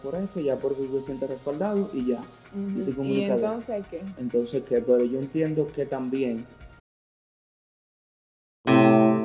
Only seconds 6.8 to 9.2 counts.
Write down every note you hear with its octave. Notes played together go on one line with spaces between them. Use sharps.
A2 C3